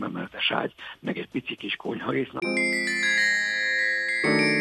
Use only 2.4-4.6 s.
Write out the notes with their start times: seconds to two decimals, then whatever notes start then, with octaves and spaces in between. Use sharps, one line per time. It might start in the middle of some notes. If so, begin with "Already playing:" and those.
2.42 F3 G#3 C4 D7
2.57 C7
2.73 B6
2.87 A6
3.03 G#6
3.18 A#6
3.79 B6
4.09 C7
4.24 D#3 F#3 A3 D4 C#7
4.39 D7